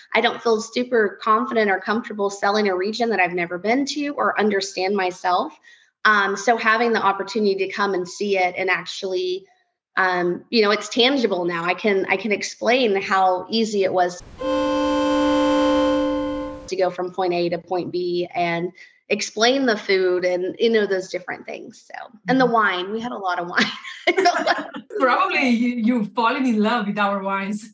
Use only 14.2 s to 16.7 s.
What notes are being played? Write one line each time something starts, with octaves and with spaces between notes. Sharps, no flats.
D4 C5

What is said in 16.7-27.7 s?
to go from point a to point b and explain the food and you know those different things so. And the mm-hmm. wine we had a lot of wine. Probably you, you've fallen in love with our wines.